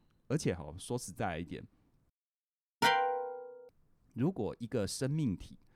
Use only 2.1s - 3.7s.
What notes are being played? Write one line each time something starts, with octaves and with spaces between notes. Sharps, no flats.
A#4 B4 F5 G5 B5 C6